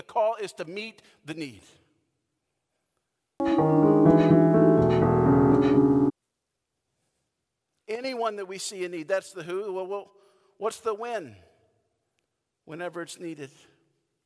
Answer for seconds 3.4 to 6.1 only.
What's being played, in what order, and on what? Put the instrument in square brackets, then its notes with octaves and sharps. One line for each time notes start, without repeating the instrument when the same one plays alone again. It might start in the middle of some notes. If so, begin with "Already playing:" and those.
Already playing: [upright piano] C#4 [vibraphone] E4
[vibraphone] D#4
[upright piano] D#3
[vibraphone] D4
[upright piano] G#3
[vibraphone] D#4
[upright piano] E3 [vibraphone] F#4
[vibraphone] F#4
[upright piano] E3
[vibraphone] F#4
[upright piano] A3
[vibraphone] G4
[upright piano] E1 [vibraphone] F#4
[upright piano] E1
C#3
[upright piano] C#3 [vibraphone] D4
[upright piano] C#3